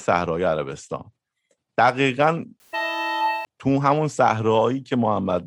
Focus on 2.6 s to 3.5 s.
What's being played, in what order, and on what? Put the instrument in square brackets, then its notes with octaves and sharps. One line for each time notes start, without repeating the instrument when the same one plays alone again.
[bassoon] E4 [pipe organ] D#5 A5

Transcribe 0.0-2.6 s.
صحرای عربستان. دقیقا